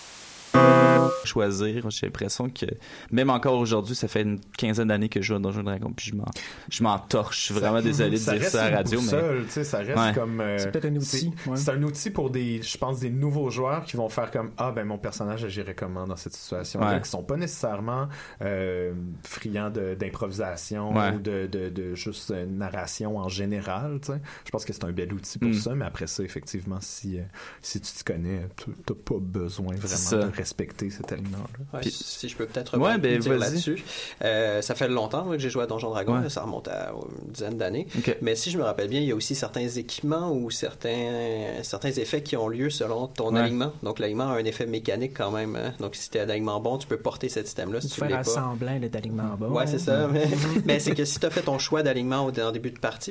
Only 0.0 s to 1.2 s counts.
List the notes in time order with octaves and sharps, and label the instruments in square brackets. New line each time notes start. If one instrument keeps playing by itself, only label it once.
[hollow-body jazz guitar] C3 [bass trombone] E3 [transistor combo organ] B3 C4 [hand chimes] C5 C#6 D#6